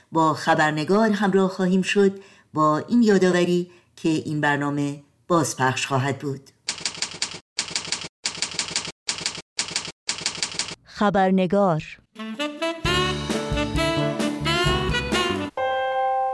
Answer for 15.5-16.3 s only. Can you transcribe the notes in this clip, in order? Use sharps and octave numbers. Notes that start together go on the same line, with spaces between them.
C5 G5
G5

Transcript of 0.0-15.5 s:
با خبرنگار همراه خواهیم شد با این یادآوری که این برنامه بازپخش خواهد بود. خبرنگار